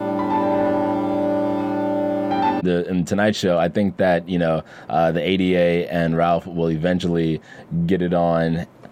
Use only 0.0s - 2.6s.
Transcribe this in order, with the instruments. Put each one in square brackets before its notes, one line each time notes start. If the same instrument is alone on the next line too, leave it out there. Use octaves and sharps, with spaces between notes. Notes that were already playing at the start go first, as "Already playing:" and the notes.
Already playing: [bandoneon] A2 G3 D4
[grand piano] B5
A5
G5
A5
G5
A5